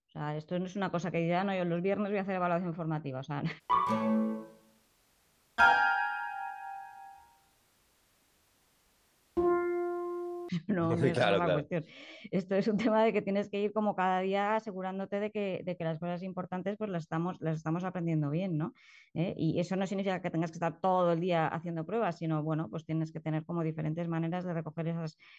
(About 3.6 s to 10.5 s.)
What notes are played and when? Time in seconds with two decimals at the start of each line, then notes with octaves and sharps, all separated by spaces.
3.70 B5 C#6 D6
3.87 E3 A3 C#5
5.58 G5 G#5 A#5 F6 G6 G#6
9.37 F4